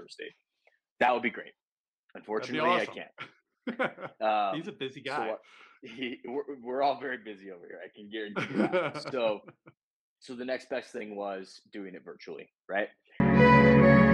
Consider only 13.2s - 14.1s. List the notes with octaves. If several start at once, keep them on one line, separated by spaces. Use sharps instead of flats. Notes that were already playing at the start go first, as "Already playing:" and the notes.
Already playing: D2 C#3 F#3
B4
C#5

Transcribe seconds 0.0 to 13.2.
first aid. That would be great. Unfortunately, awesome. I can't. Um, he's a busy so guy. what- he, we're, we're all very busy over here. I can guarantee you that. so, so the next best thing was doing it virtually, right?